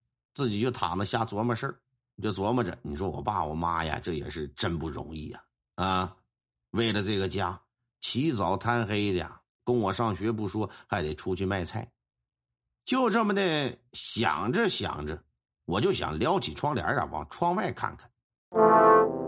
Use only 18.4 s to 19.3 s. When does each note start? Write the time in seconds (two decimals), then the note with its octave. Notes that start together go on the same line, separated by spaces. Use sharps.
18.55 E2 C3 E3 F3 A3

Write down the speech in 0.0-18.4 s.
自己就躺着瞎琢磨事儿，就琢磨着，你说我爸我妈呀，这也是真不容易呀！啊，为了这个家，起早贪黑的供我上学不说，还得出去卖菜。就这么的想着想着，我就想撩起窗帘啊，往窗外看看，